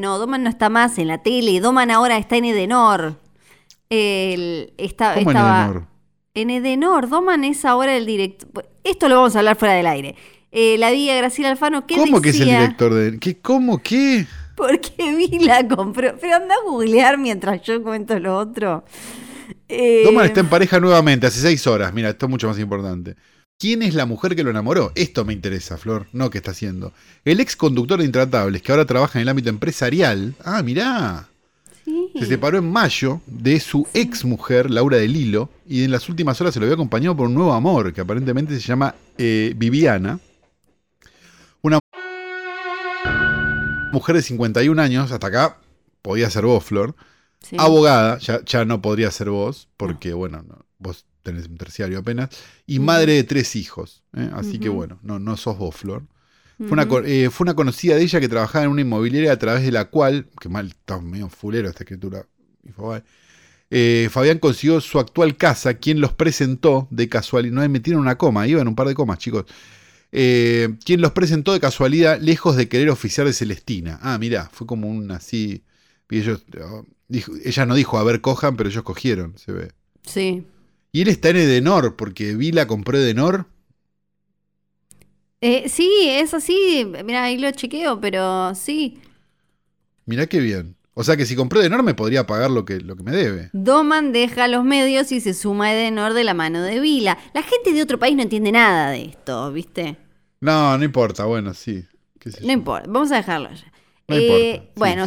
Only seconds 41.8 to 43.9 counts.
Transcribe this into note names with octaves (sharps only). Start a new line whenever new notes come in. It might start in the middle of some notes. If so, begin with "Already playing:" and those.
F#4
E1 A1 D2 F#6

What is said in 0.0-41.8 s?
no, Doman no está más en la tele. Doman ahora está en Edenor. El, está, ¿Cómo en estaba Edenor? En Edenor. Doman es ahora el director. Esto lo vamos a hablar fuera del aire. Eh, la vi a Graciela Alfano. ¿qué ¿Cómo que es el decía? director de.? ¿Qué, ¿Cómo? ¿Qué? Porque vi la compró. Pero anda a googlear mientras yo cuento lo otro. Eh, Doman está en pareja nuevamente, hace seis horas. Mira, esto es mucho más importante. ¿Quién es la mujer que lo enamoró? Esto me interesa, Flor, no qué está haciendo. El ex conductor de Intratables, que ahora trabaja en el ámbito empresarial. Ah, mirá. sí. Se separó en mayo de su ex mujer, Laura de Lilo, y en las últimas horas se lo había acompañado por un nuevo amor, que aparentemente se llama eh, Viviana. Una